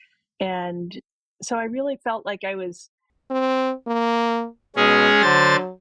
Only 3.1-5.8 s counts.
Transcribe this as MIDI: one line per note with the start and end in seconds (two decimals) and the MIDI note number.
3.30 3.72 60
3.87 4.46 58
4.76 5.10 47
4.76 5.22 56
4.76 5.22 61
4.76 5.22 68
5.22 5.56 50
5.22 5.70 54
5.22 5.56 72
5.22 5.56 93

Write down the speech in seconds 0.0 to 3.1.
And so I really felt like I was